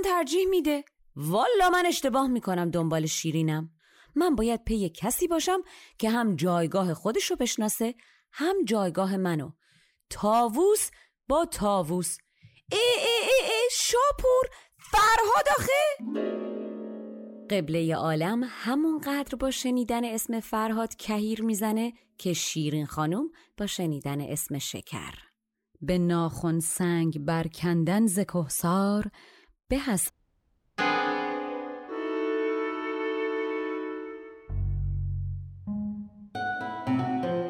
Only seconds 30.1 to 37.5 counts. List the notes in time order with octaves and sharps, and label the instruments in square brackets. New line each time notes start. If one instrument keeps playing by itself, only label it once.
[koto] B3 C4 D4 G#4
[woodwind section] D#4 E4 F#4 A4
[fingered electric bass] F#1
G#3
[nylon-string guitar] F#5
E4
C3
F#4
F3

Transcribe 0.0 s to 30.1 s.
ترجیح میده. والا من اشتباه می‌کنم دنبال شیرینم. من باید پی کسی باشم که هم جایگاه خودش رو بشناسه هم جایگاه منو. تاووس با تاووس ای ای ای, ای شاپور فرهاد آخه! قبله عالم همونقدر با شنیدن اسم فرهاد کهیر می‌زنه که شیرین خانم با شنیدن اسم شکر. به ناخن سنگ برکندن ز کهسار به از